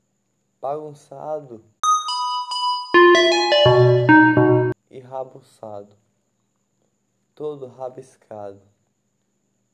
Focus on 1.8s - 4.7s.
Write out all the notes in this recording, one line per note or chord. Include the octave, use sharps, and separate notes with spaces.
D#6
B5
B5
F4
E5
G#5
D5
B2
D#4
B2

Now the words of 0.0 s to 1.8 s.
bagunçado